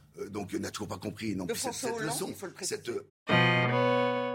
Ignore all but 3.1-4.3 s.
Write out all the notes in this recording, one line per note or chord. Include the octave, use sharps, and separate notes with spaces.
B2 F3 D#5
B3 C#5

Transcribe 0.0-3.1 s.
donc n'a toujours pas compris non cette, cette leçon, cette